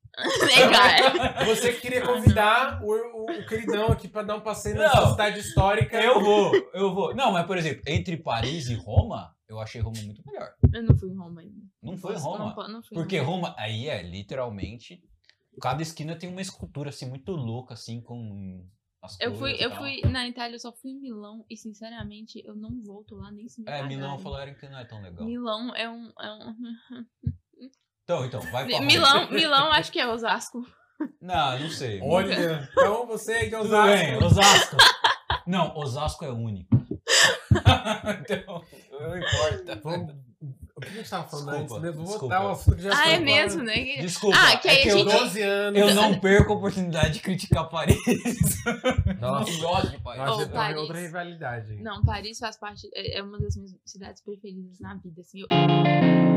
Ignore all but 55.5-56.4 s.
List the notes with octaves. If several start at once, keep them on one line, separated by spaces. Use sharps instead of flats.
D3 F3 F4 G#4
F4 G#4
D4 F4
D3 F3 C4 D#4